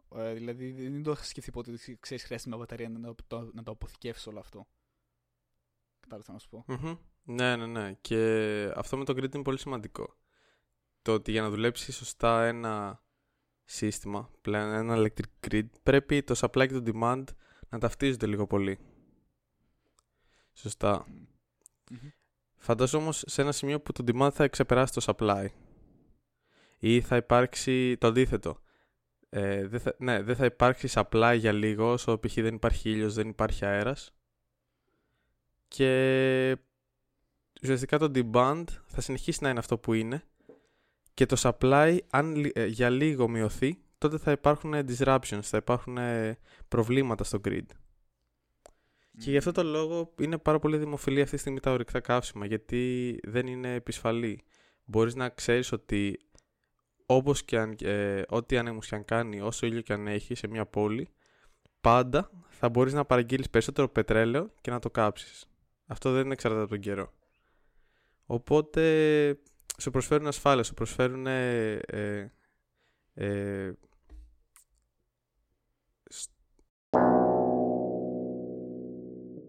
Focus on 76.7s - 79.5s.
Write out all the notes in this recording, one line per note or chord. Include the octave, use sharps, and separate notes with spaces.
B1 F2